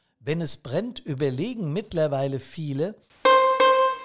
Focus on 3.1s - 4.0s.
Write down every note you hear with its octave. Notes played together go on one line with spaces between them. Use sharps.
C5
C5